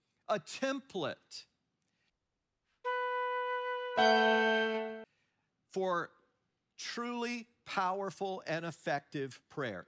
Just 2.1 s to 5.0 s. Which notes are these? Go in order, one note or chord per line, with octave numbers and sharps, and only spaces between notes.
B4
A3 E5 F#5 G6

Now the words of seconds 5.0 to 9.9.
for truly powerful and effective prayer.